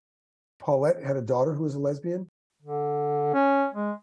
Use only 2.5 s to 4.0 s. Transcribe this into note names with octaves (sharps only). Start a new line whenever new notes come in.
D3
C#4
G#3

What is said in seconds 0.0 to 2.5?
Paulette had a daughter who was a lesbian,